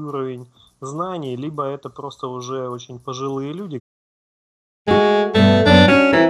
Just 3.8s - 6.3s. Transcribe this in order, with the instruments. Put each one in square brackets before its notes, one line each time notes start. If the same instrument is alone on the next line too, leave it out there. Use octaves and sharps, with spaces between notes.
[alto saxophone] G#3 [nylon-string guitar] A3 F#4
[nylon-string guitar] G2 B2 [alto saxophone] A3
[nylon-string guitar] F#2 B3 [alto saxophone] D4
[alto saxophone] C#4 [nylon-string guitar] D4 F#4
[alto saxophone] E3 [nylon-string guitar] C4 F#4 A#4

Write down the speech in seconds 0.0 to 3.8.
уровень знаний, либо это просто уже очень пожилые люди,